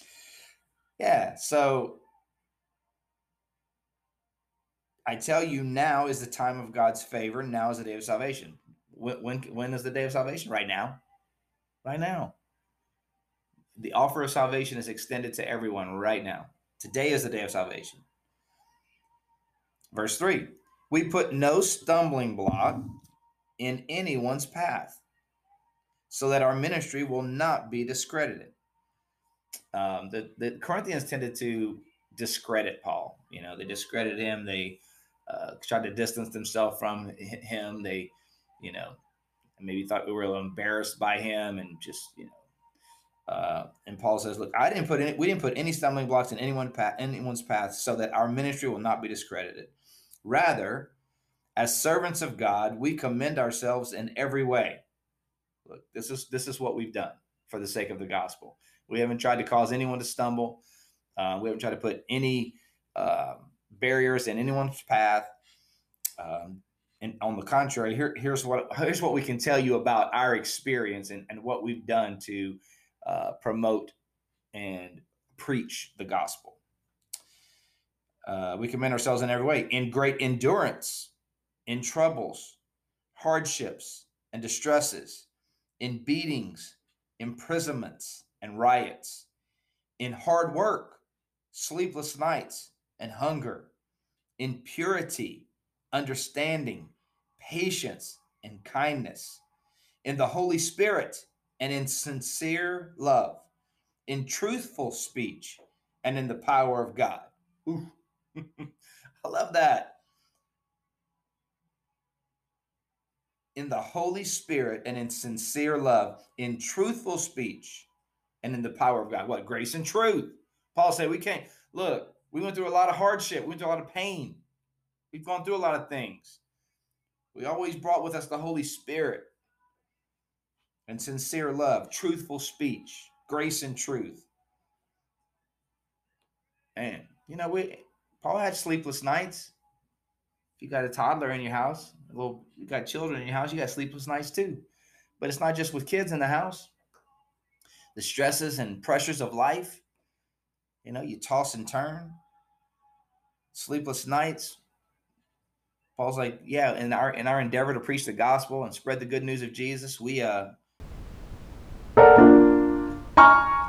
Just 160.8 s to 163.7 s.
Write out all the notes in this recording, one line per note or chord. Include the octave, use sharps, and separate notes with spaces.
A4 A#4 D5 F#5
A#3 D4 F4
G#5 A#5 C#6 F6